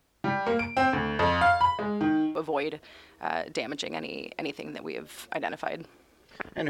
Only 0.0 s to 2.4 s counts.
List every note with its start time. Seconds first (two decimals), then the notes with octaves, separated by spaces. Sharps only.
0.24 G3
0.47 A#3
0.59 D7
0.77 C4
0.93 D2
1.19 F2
1.41 F5
1.61 B5
1.79 G#3
2.01 D#3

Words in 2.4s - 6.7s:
avoid uh, damaging any anything that we have identified. And